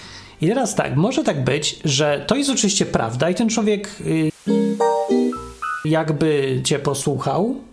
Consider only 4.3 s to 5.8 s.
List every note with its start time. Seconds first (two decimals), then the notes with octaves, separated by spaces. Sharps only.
4.46 F3 G#3 C#4 A#4
4.80 A#4 D5 G5 A#5
5.08 B3 D#4 G4 A#4
5.32 A#1 E6
5.62 D#6 E6 F#6